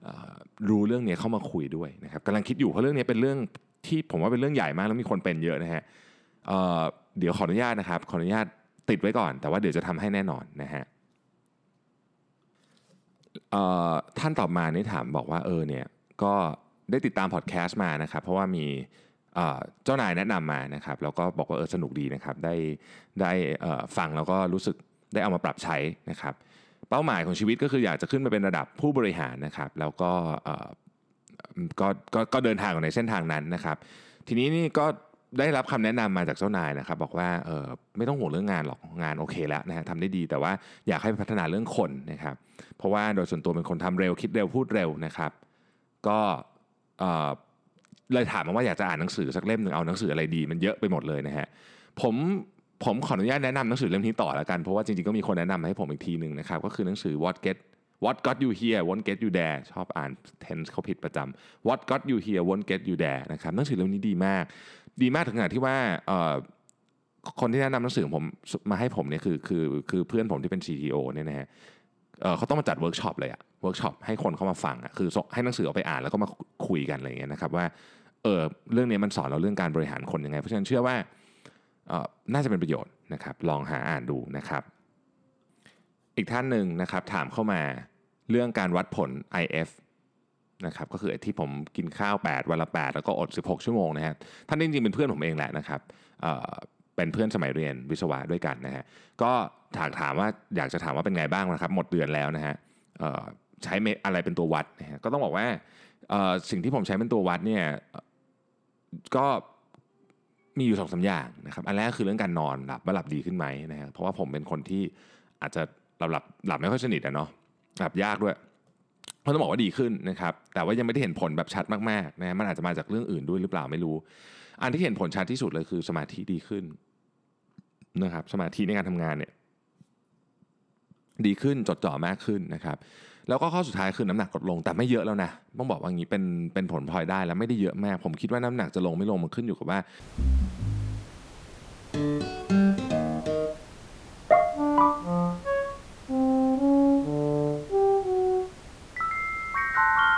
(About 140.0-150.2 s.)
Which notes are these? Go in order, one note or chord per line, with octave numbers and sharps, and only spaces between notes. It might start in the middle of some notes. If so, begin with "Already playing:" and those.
C2
F#3
G#1
D3
F#4
G3
C4
D#2
D#3
D#5 F5 C#6
D4
B5 D6
F3
C#5
C4
C#4
D3
G4
F#4
E6 B6
C7
C#6 G6 A#6 C#7
A5 C6 E6 F#6 A#6
C#6 F6 G7